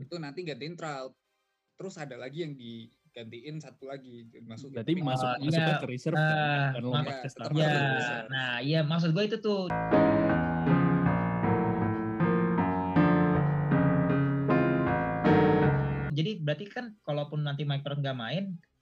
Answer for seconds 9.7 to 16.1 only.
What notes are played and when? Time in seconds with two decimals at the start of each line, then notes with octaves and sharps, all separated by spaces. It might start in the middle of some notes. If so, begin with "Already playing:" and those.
Already playing: A1
9.91 G#2 E3 G#3 C#4
10.29 E2
10.67 C#3 F3
11.06 A#1
11.43 A2 F#3 A#3
11.82 A2
12.20 F3 A#3
12.58 F#2
12.96 D3 F3 A3 D4
13.34 G1
13.71 F2 C#3
14.09 C#3
14.48 E3 G#3 C4 F4
14.86 A1
15.24 G2 D#3 F#3 A3
15.62 C#2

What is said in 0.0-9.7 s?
itu nanti gantiin Trout. Terus ada lagi yang digantiin satu lagi masuk Berarti masuk Oh, masuknya iya. ke reserve Ah, kan, tetap starter. harus Ya, reserve. nah iya maksud gue itu tuh.